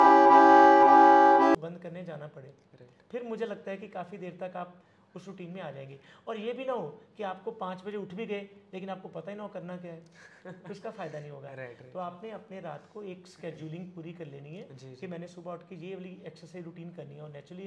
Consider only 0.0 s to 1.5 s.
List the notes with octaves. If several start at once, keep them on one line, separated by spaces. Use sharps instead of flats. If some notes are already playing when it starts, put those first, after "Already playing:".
Already playing: C#4 E4 G4
C#4 E4 G4
C#4 E4 G4
C#4 E4 G4